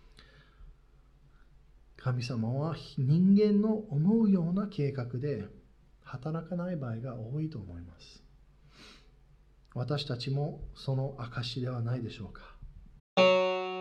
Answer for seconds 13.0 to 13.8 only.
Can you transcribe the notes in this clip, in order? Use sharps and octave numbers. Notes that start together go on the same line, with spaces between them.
F#3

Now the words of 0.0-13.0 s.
神様は人間の思うような計画で働かない場合が多いと思います。私たちもその証ではないでしょうか。